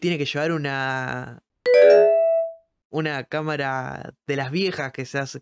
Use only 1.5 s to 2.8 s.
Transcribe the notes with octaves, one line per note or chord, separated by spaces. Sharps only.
B4
D5
G#4
E5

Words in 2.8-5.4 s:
una cámara de las viejas que se hace